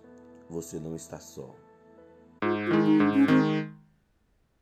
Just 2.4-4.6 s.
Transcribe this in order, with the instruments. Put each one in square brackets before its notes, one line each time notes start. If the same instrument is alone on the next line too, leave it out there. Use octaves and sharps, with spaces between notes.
[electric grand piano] G#2 [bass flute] F4
[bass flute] F4
[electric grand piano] D#3 G#3 [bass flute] E4
[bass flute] D#4
[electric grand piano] G#2 [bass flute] D4
[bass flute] C#4
[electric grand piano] D#3 G#3 [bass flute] C4